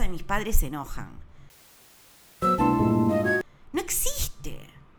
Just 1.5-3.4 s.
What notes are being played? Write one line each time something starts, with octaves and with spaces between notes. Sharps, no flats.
F#3 A3 B3 C5 E6
C2 A3 B3 D4 E4 A5 C6
G2 A#2 G#3
F4 D#5
F#4 G#6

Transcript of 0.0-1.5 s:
de mis padres se enojan.